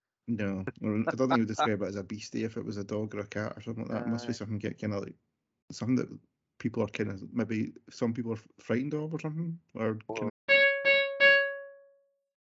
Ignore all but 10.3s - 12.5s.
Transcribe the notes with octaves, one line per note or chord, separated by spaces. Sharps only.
C#5
C#5
C#5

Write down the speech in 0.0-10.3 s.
No, I don't think you would describe it as a beastie if it was a dog or a cat or something like that. It must be something get kind of like something that people are kind of maybe some people are frightened of or something, or Oh, kind